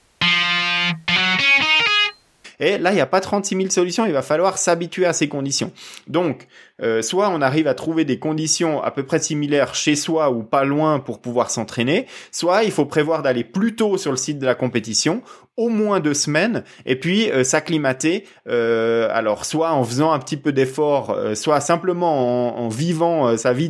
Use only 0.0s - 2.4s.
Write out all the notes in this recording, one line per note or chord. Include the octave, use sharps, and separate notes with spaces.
F3
F3
F#3
C#4
D#4
A#4
G#4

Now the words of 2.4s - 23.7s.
Et là, il n'y a pas 36 000 solutions, il va falloir s'habituer à ces conditions. Donc euh, soit on arrive à trouver des conditions à peu près similaires chez soi ou pas loin pour pouvoir s'entraîner, soit il faut prévoir d'aller plus tôt sur le site de la compétition, au moins deux semaines, et puis euh, s'acclimater. Euh, alors soit en faisant un petit peu d'effort, soit simplement en, vivant sa vie